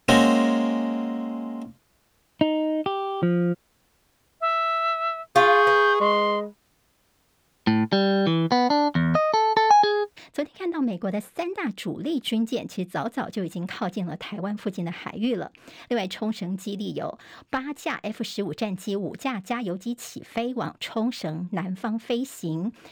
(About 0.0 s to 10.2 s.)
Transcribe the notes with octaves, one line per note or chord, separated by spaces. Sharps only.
G#3 A#3 C4 C#4 F#4 A#4
D#4
G4
F3
E5
F4 G#4 C#6 G6
B4
G#3 C6
A2
G3
E3
B3
D4
E2
D#5
A4
A4
G#5
G#4